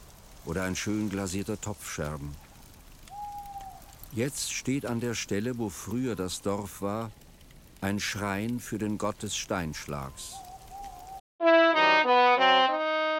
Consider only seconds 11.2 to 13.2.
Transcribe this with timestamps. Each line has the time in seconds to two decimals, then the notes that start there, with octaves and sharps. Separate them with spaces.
11.42 E4
11.73 F#2 E3 G3 D#4
12.05 B3
12.37 F#2 F#3 C4
12.69 D#4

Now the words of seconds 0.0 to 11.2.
oder ein schön glasierter Topfscherben. Jetzt steht an der Stelle, wo früher das Dorf war, ein Schrein für den Gott des Steinschlags.